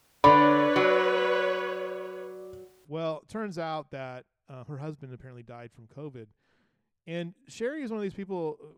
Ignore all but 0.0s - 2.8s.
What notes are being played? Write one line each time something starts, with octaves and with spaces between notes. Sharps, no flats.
D3 B4 C#5 D5 B5
F#3